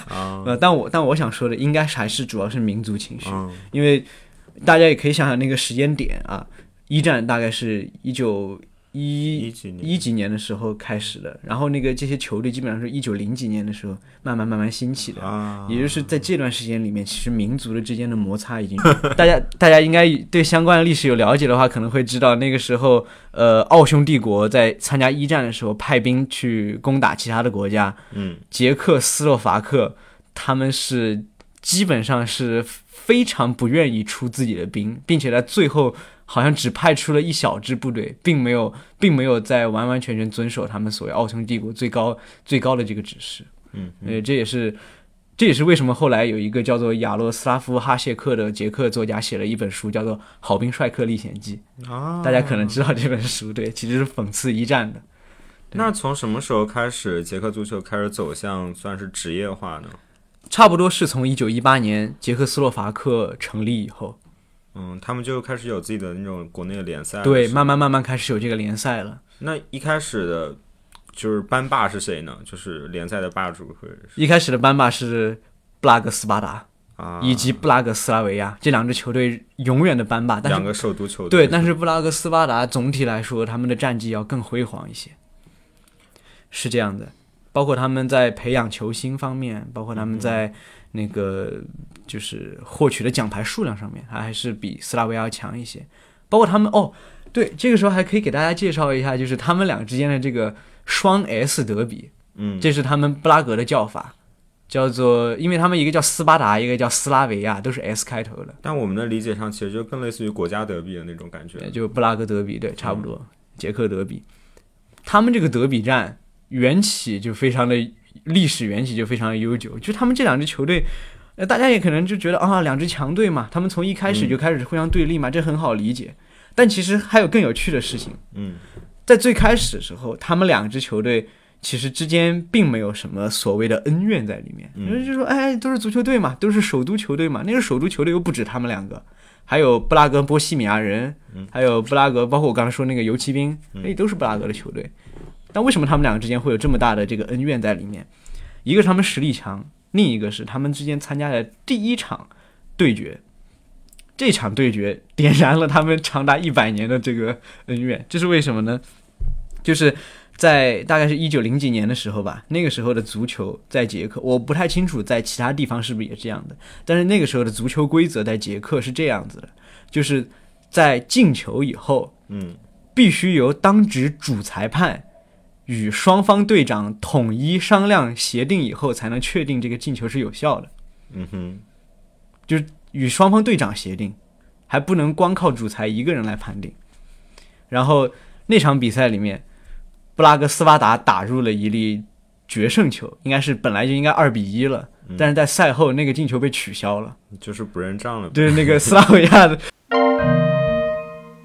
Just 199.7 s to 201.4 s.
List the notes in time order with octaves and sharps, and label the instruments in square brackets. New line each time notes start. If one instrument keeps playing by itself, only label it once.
[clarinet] C4 [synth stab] A#4 C6 [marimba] D5 F5
[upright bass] C#3 F#3 [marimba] E3 B3 G6 [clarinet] D#5
[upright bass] A#3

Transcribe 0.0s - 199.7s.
啊？呃，但我但我想说的应该还是主要是民族情绪，嗯因为大家也可以想想那个时间点啊，一战大概是一九一一几年一几年的时候开始的，然后那个这些球队基本上是一九零几年的时候慢慢慢慢兴起的。啊，也就是在这段时间里面，其实民族的之间的摩擦已经，大家大家应该对相关的历史有了解的话，可能会知道那个时候，呃，奥匈帝国在参加一战的时候派兵去攻打其他的国家，嗯捷克斯洛伐克他们是基本上是非常不愿意出自己的兵，并且在最后好像只派出了一小支部队，并没有，并没有在完完全全遵守他们所谓奥匈帝国最高最高的这个指示。嗯，呃，这也是，这也是为什么后来有一个叫做亚罗斯拉夫哈谢克的捷克作家写了一本书，叫做《好兵帅克历险记》。啊，大家可能知道这本书，对，其实是讽刺一战的。那从什么时候开始，捷克足球开始走向算是职业化呢？差不多是从一九一八年捷克斯洛伐克成立以后，嗯，他们就开始有自己的那种国内的联赛。对，慢慢慢慢开始有这个联赛了。那一开始的，就是班霸是谁呢？就是联赛的霸主会是一开始的班霸是布拉格斯巴达啊，以及布拉格斯拉维亚这两支球队永远的班霸，但是两个首都球队对，但是布拉格斯巴达总体来说他们的战绩要更辉煌一些，是这样的。包括他们在培养球星方面，包括他们在那个就是获取的奖牌数量上面，他还是比斯拉维亚要强一些。包括他们哦，对，这个时候还可以给大家介绍一下，就是他们两个之间的这个双 S 德比，嗯，这是他们布拉格的叫法，叫做，因为他们一个叫斯巴达，一个叫斯拉维亚，都是 S 开头的，但我们的理解上，其实就更类似于国家德比的那种感觉。就布拉格德比，对，差不多，捷克德比。他们这个德比战缘起就非常的历史缘起就非常的悠久，就他们这两支球队。呃，大家也可能就觉得啊，两支强队嘛，他们从一开始就开始互相对立嘛，这很好理解。但其实还有更有趣的事情，嗯。在最开始的时候，他们两支球队其实之间并没有什么所谓的恩怨在里面，嗯。因为就说哎，都是足球队嘛，都是首都球队嘛，那个首都球队又不止他们两个，还有布拉格波西米亚人，还有布拉格，包括我刚才说那个游骑兵，那都是布拉格的球队。但为什么他们两个之间会有这么大的这个恩怨在里面？一个是他们实力强，另一个是他们之间参加的第一场对决。这场对决点燃了他们长达一百年的这个恩怨，这是为什么呢？就是在大概是一九零几年的时候吧，那个时候的足球在捷克，我不太清楚在其他地方是不是也这样的，但是那个时候的足球规则在捷克是这样子的，就是在进球以后，嗯必须由当值主裁判与双方队长统一商量协定以后，才能确定这个进球是有效的。嗯哼，就是与双方队长协定，还不能光靠主裁一个人来判定。然后那场比赛里面，布拉格斯巴达打入了一粒决胜球，应该是本来就应该二比一了，但是在赛后那个进球被取消了。就是不认账了。对那个斯拉维亚的，